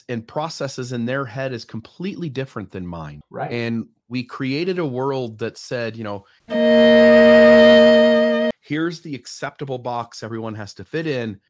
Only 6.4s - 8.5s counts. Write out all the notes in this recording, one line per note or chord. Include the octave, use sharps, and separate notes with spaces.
A#3 D#5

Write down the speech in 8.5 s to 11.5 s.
here's the acceptable box everyone has to fit in.